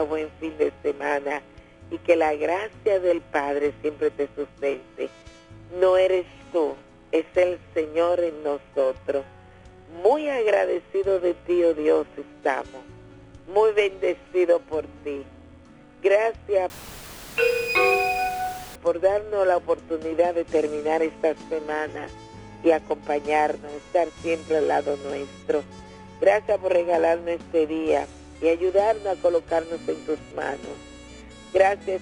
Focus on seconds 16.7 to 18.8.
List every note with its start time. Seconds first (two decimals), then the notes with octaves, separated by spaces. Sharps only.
17.38 A#4 B4 D#7
17.75 F4 G4 B4 F#5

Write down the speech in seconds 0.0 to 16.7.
buen fin de semana y que la gracia del Padre siempre te sustente. No eres tú, es el Señor en nosotros. Muy agradecido de ti, oh Dios, estamos. Muy bendecido por ti. Gracias